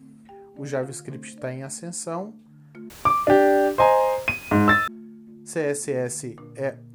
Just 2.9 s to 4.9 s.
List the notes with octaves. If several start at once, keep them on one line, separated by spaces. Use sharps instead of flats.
D6
D4 G4
C5 D#5 G#5 A#5
D#7
G#2
E6 A6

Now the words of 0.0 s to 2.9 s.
O JavaScript está em ascensão.